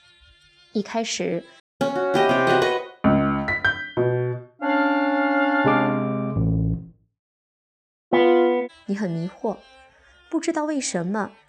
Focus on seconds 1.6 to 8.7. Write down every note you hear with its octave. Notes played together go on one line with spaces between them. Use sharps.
C#4
F#4
E4 G4 D#5
C3 G5
F#4 B4 C#5 D#5
B4 D#5 C#6
C#2
B6
G6
B2
C#4 D4 F5
C3 G#3 D6
A1
B3 F4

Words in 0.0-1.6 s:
一开始